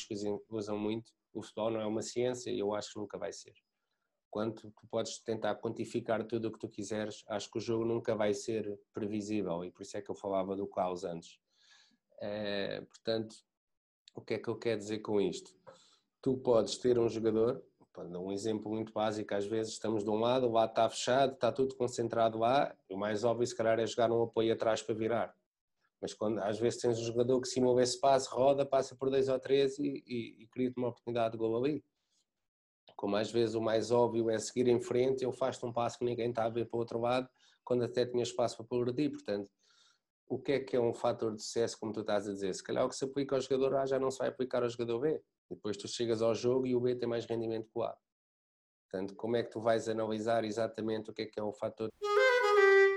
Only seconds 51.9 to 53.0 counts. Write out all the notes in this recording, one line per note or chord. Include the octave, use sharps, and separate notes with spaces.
G#4
C5
B4
G#4
G#4
G4